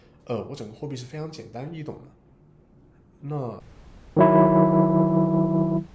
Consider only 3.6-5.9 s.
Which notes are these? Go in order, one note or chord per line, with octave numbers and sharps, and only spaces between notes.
D#3 F#3 E4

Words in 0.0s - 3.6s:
呃，我整个货币是非常简单易懂的，那